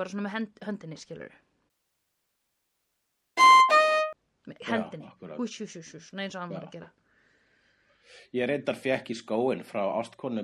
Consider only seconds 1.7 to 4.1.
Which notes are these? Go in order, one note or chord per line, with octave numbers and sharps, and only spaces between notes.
C6
D#5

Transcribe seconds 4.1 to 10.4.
með hendinni, hús, hús, hús, hús, eins og hann var að gera. Ég reyndar fekk í skóin frá ástkonu